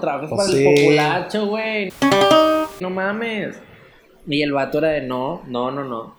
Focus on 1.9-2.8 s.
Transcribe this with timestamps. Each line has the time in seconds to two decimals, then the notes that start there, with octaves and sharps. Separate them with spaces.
2.02 C#4
2.11 G3
2.21 G4
2.31 D#4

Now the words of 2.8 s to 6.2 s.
No mames. Y el vato era de no, no, no, no.